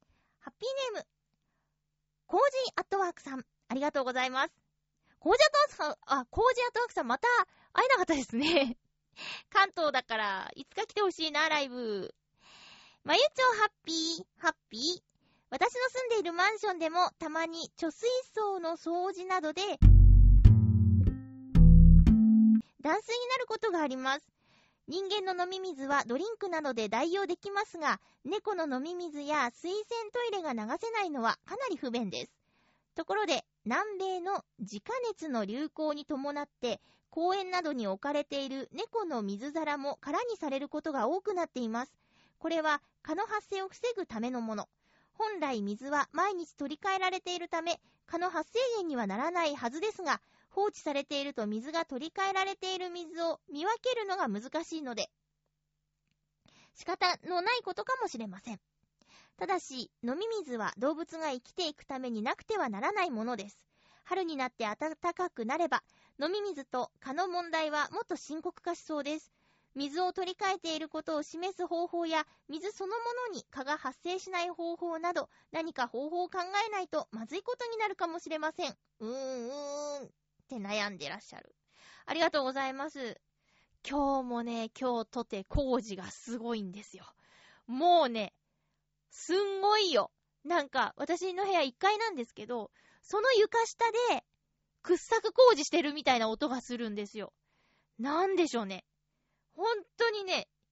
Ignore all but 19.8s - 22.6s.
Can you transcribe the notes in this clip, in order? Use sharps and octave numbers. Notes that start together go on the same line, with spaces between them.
F#1 B2
F#2 A2
C4
D1 E3
A3 C4